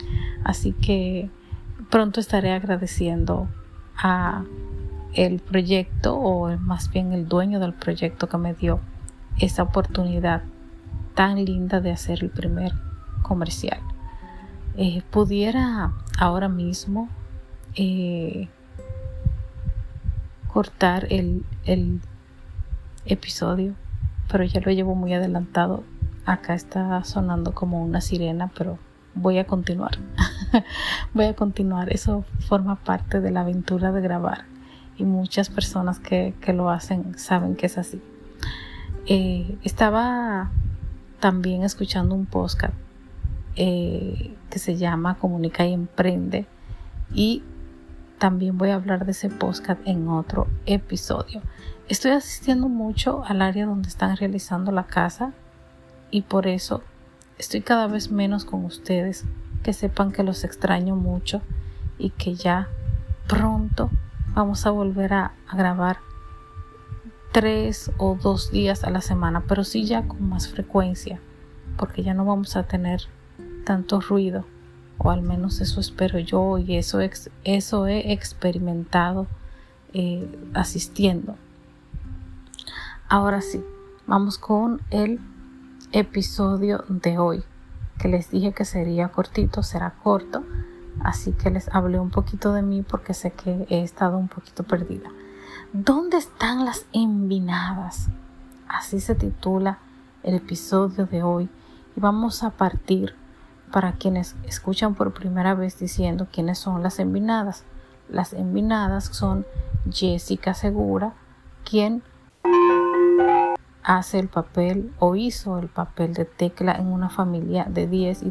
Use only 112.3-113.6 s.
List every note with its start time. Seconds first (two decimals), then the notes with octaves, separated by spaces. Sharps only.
112.45 F4 A#5
112.53 C6
112.62 A#5
112.69 C5
112.94 F4
113.18 C5 G5
113.28 G#5
113.34 A#5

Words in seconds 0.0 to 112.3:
Así que pronto estaré agradeciendo a el proyecto o más bien el dueño del proyecto que me dio esa oportunidad tan linda de hacer el primer comercial. Eh, pudiera ahora mismo eh, cortar el, el episodio pero ya lo llevo muy adelantado. Acá está sonando como una sirena, pero voy a continuar. voy a continuar. Eso forma parte de la aventura de grabar. Y muchas personas que, lo hacen saben que es así. Eh, estaba también escuchando un podcast eh, que se llama Comunica y Emprende. Y también voy a hablar de ese podcast en otro episodio. Estoy asistiendo mucho al área donde están realizando la casa y por eso estoy cada vez menos con ustedes. Que sepan que los extraño mucho y que ya pronto vamos a volver a, grabar tres o dos días a la semana, pero sí ya con más frecuencia, porque ya no vamos a tener tanto ruido o al menos eso espero yo y eso, eso he experimentado eh, asistiendo. Ahora sí, vamos con el episodio de hoy, que les dije que sería cortito, será corto, así que les hablé un poquito de mí porque sé que he estado un poquito perdida. ¿Dónde están las envinadas? Así se titula el episodio de hoy y vamos a partir para quienes escuchan por primera vez diciendo quiénes son las envinadas. Las envinadas son Jessica Segura, quien